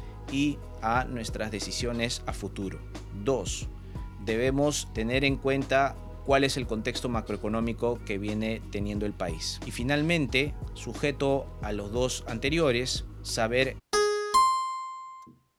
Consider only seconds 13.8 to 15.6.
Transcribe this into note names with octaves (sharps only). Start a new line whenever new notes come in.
G#4
C6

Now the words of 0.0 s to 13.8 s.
y a nuestras decisiones a futuro. Dos, debemos tener en cuenta cuál es el contexto macroeconómico que viene teniendo el país. Y finalmente, sujeto a los dos anteriores, saber